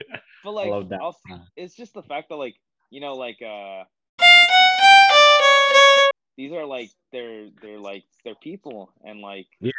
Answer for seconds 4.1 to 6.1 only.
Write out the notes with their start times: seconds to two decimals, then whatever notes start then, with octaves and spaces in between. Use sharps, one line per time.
4.21 F5
4.50 F#5
4.81 G5
5.12 D5
5.41 C#5
5.72 C#5